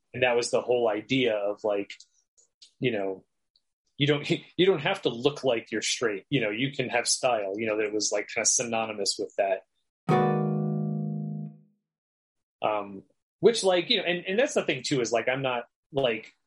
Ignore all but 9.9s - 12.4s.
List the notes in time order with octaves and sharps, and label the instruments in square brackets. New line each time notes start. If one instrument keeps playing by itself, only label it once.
[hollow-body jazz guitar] D#3 G#3 A#3 F#4 B4 D5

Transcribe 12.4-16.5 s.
Um, which like you know, and, and that's the thing too is like I'm not like